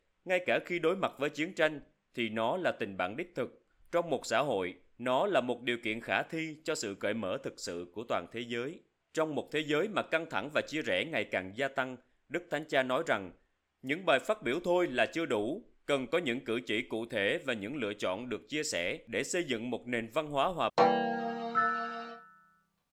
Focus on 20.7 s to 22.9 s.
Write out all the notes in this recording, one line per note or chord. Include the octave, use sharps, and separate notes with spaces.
E3 G3 A#3 G5
E6 F#6 A6